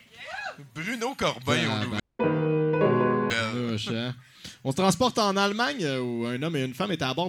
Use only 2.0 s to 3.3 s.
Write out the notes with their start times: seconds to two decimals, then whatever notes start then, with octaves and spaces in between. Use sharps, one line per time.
2.19 D#3 A#3 B4
2.73 B4
2.81 B2 G#3 C#5
3.00 B4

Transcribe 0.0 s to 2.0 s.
Bruno Corbin aux nouvelles.